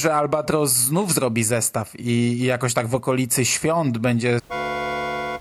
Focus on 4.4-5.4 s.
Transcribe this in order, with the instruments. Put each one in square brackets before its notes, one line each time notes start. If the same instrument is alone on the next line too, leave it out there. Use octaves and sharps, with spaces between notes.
[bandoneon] D2 B4 F5 C#6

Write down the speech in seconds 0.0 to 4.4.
że Albatros znów zrobi zestaw i jakoś tak w okolicy świąt będzie